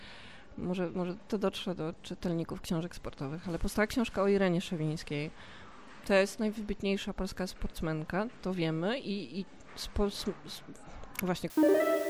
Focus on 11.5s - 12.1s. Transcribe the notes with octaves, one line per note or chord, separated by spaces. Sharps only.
D#4
D5
G4
D#5
E5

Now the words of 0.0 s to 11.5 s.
może, może to dotrze do czytelników książek sportowych, ale powstała książka o Irenie Szewińskiej. To jest najwybitniejsza polska sportsmenka, to wiemy i, i spo, właśnie